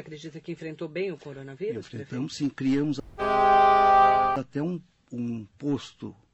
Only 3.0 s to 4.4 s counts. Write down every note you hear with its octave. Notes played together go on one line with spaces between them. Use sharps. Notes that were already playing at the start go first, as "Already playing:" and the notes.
C3 G#3 G4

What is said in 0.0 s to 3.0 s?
acredita que enfrentou bem o coronavírus? Enfrentamos, sim. Criamos